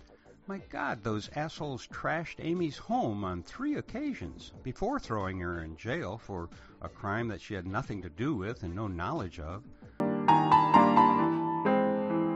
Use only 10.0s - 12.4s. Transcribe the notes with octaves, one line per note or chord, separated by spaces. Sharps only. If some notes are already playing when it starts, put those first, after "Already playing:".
Already playing: D#3 G3 A#3 D4
D#3 G#5 A#5
A5 B5
G3 A#3 D4 A#5 C6
A5 B5
E3
G#3 C4
E3